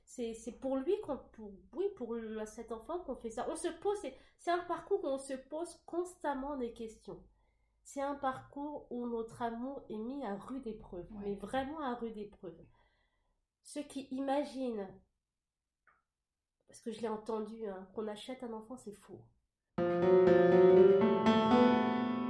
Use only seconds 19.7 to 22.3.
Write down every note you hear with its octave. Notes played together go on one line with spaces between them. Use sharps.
F3
F#3
F3
F#3
F#3
G3
A3
A3
B3